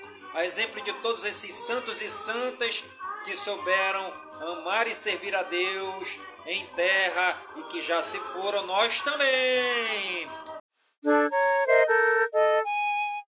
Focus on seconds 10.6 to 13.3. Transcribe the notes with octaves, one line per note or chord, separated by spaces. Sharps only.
D4 A4 F#6 G#6
C#5 A#5
A#4 C5 D#5 E5
A4 A#4 G6
A4 D#5
G#5